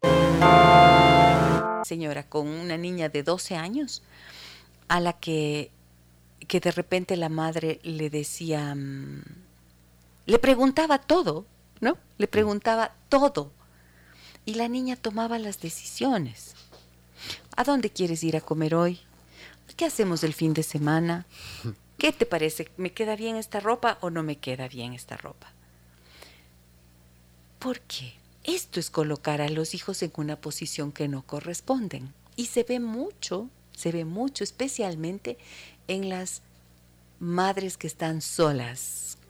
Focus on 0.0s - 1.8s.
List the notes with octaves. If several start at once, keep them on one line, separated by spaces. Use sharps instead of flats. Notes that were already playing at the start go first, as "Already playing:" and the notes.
D#2 C#3 E3 C5
F3 A3 F5